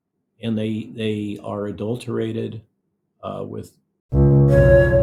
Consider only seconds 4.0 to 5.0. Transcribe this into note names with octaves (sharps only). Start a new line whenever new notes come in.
C#2
B1 F2 C#5